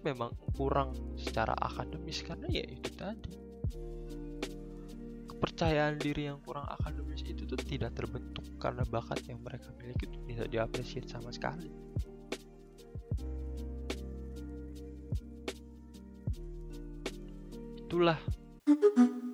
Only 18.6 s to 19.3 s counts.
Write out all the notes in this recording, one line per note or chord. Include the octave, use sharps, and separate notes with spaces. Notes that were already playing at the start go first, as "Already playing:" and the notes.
D4
G#4
B3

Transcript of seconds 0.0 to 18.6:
memang kurang secara akademis karena ya itu tadi kepercayaan diri yang kurang akademis itu tuh tidak terbentuk karena bakat yang mereka miliki itu tidak diapresiasi sama sekali. Itulah